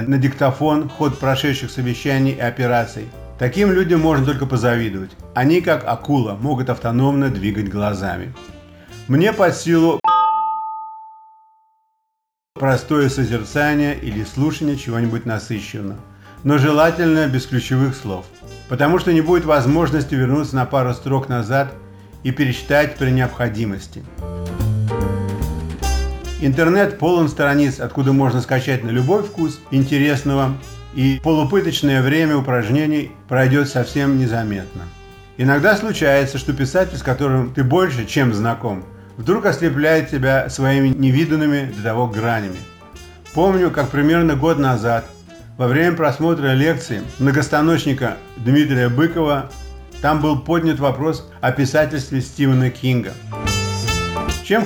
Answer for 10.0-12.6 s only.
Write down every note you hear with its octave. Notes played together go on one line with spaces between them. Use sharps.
A5 D#6